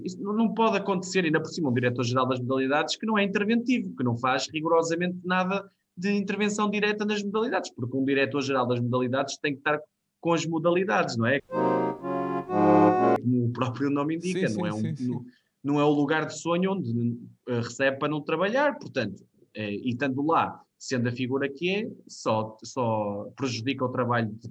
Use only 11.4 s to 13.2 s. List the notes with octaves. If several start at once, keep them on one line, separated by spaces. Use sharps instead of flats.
C3 F#3 A#3 D#4 C5
C5
C#3 F#3 C#4 F4
G#2 F3 G#3 F#4
A#2 G#3 C#4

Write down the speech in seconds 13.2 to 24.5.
Como o próprio nome indica, sim, não, sim, é um, sim, não, não, é o lugar de sonho onde eh, recebe para não trabalhar, portanto, é, e estando lá sendo a figura que é, só, só prejudica o trabalho de